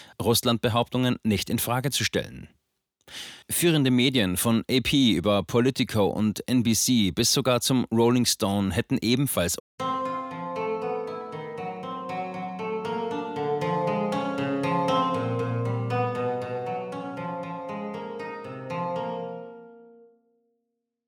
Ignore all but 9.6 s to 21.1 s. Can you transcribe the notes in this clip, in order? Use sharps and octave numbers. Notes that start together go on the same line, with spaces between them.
C4
F4
F3
A3
B3
E4
D#3
F#3
C4
F#3
F#3
A3
A#3
D4
D3
F3
G#3
C#4
C#3
F3
C4
A#2
A#2
G3
B3
B2
B2
F#3
C#4
F3
F3
G#3
A#3
D#4
C3
F3
A#3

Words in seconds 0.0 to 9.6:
Russland-Behauptungen nicht in Frage zu stellen. Führende Medien von AP über Politico und NBC bis sogar zum Rolling Stone hätten ebenfalls